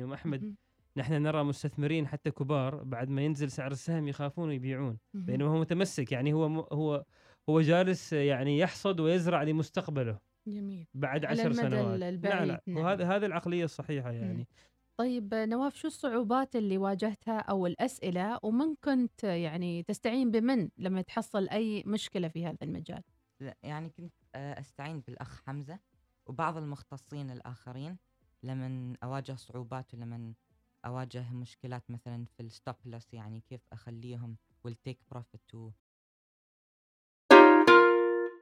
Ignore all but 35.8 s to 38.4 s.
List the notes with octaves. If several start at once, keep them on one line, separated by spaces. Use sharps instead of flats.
D#4 F4 G4 C#5
F4 A#4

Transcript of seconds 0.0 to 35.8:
ام أحمد مم. نحن نرى مستثمرين حتى كبار بعد ما ينزل سعر السهم يخافون ويبيعون مم. بينما هو متمسك يعني. هو م... هو هو جالس يعني يحصد ويزرع لمستقبله. جميل. بعد عشر سنوات. البعيد، لا لا نعم. وهذا هذه العقلية الصحيحة يعني. طيب نواف شو الصعوبات اللي واجهتها أو الأسئلة ومن كنت يعني تستعين بمن لما تحصل أي مشكلة في هذا المجال؟ لا يعني كنت آه أستعين بالأخ حمزة وبعض المختصين الآخرين لمن أواجه صعوبات ولمن أواجه مشكلات مثلا في ال stop loss يعني كيف أخليهم وال take profit